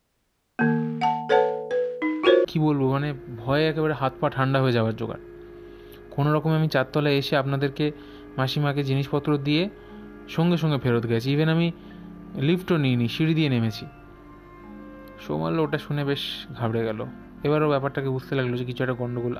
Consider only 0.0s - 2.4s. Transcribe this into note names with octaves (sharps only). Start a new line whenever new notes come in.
D#3 A#3
F#5 A5
A4 B4 C#5 F#5 A5
B4
D#4
F4 F#4 A#4 C5 C#5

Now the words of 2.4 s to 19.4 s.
কি বলব? মানে ভয়ে একেবারে হাত পা ঠান্ডা হয়ে যাওয়ার জোগাড়। কোনো রকমে আমি চারতলায় এসে আপনাদেরকে, মাসিমাকে জিনিসপত্র দিয়ে সঙ্গে সঙ্গে ফেরত গেছি। ইভেন আমি লিফটও নিইনি, সিঁড়ি দিয়ে নেমেছি। সৌমাল্য ওটা শুনে বেশ ঘাবড়ে গেল। এবারও ব্যাপারটাকে বুঝতে লাগল যে কিছু একটা গণ্ডগোল